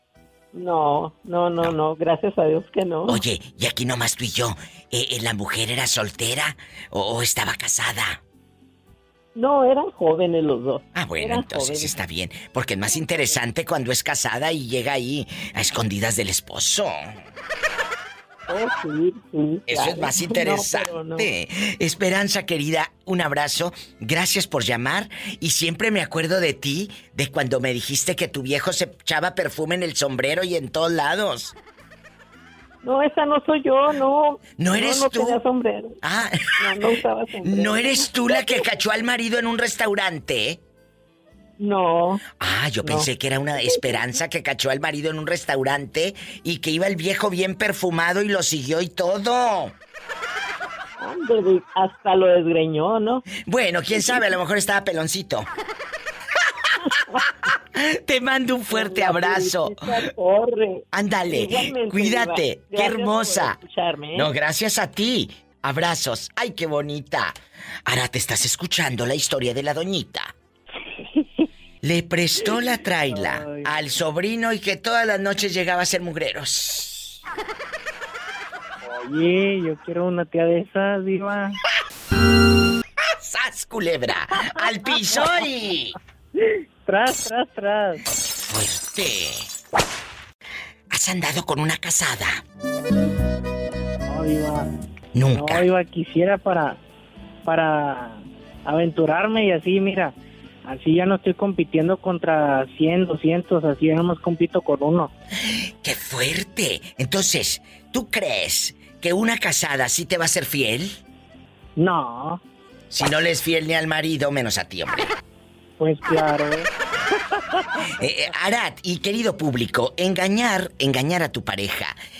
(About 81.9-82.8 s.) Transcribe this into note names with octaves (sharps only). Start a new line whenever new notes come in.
F2 A#3 G4 F6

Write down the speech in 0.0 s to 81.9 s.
No, no, no, no, gracias a Dios que no. Oye, y aquí nomás tú y yo, eh, eh, ¿la mujer era soltera o, o estaba casada? No, eran jóvenes los dos. Ah, bueno, Eran entonces jóvenes. está bien. Porque es más interesante cuando es casada y llega ahí a escondidas del esposo. Oh, sí, sí, Eso claro. es más interesante. no. Esperanza, querida, un abrazo. Gracias por llamar. Y siempre me acuerdo de ti, de cuando me dijiste que tu viejo se echaba perfume en el sombrero y en todos lados. No, esa no soy yo, no. ¿No eres no tú? tenía sombrero. Ah, No, no usaba sombrero. ¿no eres tú la que cachó al marido en un restaurante? No. Ah, yo No. pensé que era una esperanza que cachó al marido en un restaurante y que iba el viejo bien perfumado y lo siguió y todo. Hasta lo desgreñó, ¿no? Bueno, quién sabe, a lo mejor estaba peloncito. Te mando un fuerte abrazo. Ándale, cuídate, qué hermosa. ¿eh? No, gracias a ti. Abrazos. Ay, qué bonita. Ahora te estás escuchando la historia de la doñita. Le prestó la traila al sobrino y que todas las noches llegaba a ser mugreros. Oye, yo quiero una tía de esas, diva.